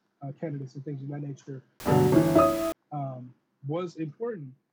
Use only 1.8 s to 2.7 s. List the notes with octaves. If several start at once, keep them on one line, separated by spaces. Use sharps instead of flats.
G2 B2 D3 F#3
G1 E3
E4 C#5 D#6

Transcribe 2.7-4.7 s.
um, was important,